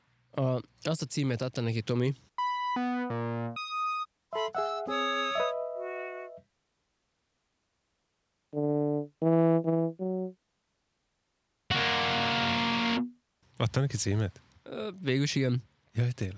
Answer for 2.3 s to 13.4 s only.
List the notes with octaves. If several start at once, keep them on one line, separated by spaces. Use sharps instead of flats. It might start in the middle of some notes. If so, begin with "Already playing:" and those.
B5
B3
A#2
D#6
A4 E5 B5 C6
G#4 E5 F#5 E6
C4 G#4 C#5 D#6 E6
B4 D#5 E5
F#4
D3
E3
E3
F#3
A#3 F#4